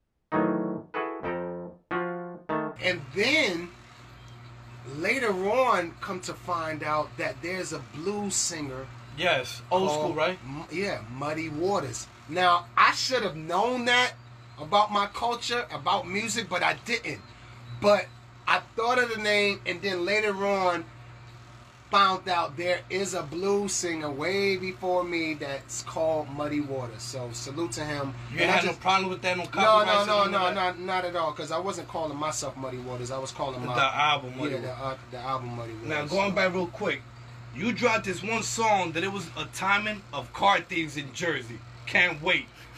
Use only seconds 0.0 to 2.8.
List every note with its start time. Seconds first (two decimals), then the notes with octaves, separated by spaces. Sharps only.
0.32 A2 D#3 E3 F#3 D#4
0.94 E4 F#4 G#4 A4 B4
1.23 F2 F3 A4 G5 A#5
1.91 F3 F4 F#4
2.49 D#3 A3 A5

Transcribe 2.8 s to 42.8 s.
And then later on, come to find out that there's a blues singer Yes, old called school, right? Yeah, Muddy Waters. Now, I should have known that about my culture, about music, but I didn't. But I thought of the name, and then later on, found out there is a blues singer way before me that's called Muddy Waters. So salute to him. You And ain't I had no problem with that, no no, no, no, no, not not at all. Because I wasn't calling myself Muddy Waters. I was calling my The album, Muddy yeah, the, uh, the album Muddy Waters. Now going back real quick, you dropped this one song that it was a timing of car thieves in Jersey. Can't wait.